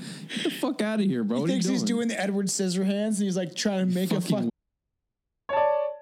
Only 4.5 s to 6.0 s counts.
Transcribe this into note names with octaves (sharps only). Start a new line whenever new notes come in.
C#5 D5 A5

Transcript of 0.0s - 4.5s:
Get the fuck out of here, bro. He what thinks doing? he's doing the Edward Scissorhands, and he's like trying to make a Fucking fucking.